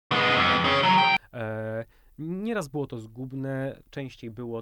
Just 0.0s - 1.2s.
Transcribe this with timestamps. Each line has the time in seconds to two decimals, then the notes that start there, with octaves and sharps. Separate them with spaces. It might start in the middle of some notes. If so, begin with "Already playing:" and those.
0.12 G#3 B3
0.37 F2
0.65 G#4 C#5
0.83 F#3
0.98 G5